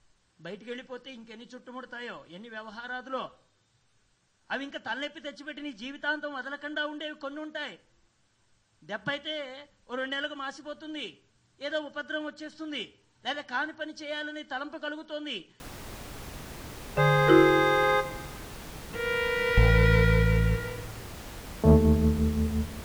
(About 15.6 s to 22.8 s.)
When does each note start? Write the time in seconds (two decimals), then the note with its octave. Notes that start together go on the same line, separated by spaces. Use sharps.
16.97 D3 G#4 C5
17.27 E4 F#4 A#4
18.96 A#4 B4
19.57 A1
21.64 D#2 A3